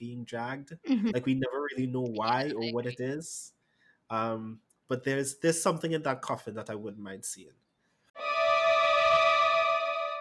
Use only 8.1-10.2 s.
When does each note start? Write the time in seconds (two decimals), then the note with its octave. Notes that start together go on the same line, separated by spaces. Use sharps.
8.21 D5 E5 D6 D#6